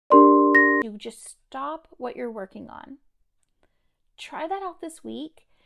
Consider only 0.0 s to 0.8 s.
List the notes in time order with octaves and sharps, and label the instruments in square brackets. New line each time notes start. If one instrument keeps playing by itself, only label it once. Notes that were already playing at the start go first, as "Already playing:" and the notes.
[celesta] D4 G4 A#4 D5 C6
A#6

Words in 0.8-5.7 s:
you just stop what you're working on Try that out this week.